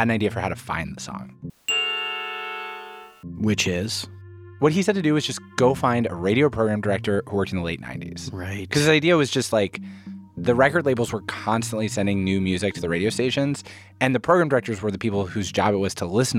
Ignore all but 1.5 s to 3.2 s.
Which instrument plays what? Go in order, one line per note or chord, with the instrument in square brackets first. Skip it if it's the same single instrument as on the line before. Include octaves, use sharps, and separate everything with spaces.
[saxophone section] G#3 F#4 A4 [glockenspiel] F7